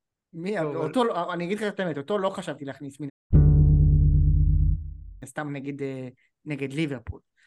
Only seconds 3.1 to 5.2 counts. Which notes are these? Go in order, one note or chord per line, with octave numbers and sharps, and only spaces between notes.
F#1 D#2 D3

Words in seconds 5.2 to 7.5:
הסתם נגד, אה, נגד ליברפול.